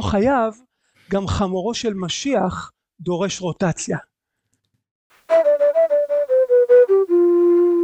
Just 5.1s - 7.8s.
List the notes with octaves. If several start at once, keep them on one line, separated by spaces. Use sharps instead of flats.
E5
D5
D5
E5
D5
D5
C5
B4
B4
G4
F4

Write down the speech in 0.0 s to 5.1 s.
חייב, גם חמורו של משיח דורש רוטציה.